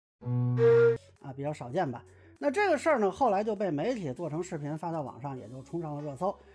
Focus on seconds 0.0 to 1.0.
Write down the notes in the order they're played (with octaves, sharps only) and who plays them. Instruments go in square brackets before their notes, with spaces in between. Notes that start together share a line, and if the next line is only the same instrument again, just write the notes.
[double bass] B2
[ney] A#4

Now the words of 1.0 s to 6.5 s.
啊比较少见吧。那这个事儿呢，后来就被媒体做成视频发到网上，也就冲上了热搜。